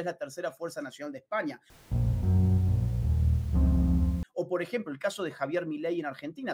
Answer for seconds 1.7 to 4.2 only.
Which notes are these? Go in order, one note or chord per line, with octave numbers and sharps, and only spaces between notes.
F1 A#1
F#2
A#1
D#1
F1 C#2 F3 C4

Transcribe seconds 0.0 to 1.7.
es la tercera fuerza nacional de España.